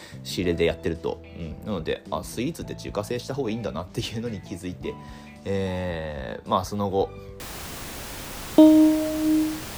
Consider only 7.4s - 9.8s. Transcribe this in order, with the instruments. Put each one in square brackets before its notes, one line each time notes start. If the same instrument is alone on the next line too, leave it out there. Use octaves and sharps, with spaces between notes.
[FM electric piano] D#4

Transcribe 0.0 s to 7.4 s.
仕入れでやってると、うん、なのであスイーツって自家製した方がいいんだなっていうのに気づいて、えーまあその後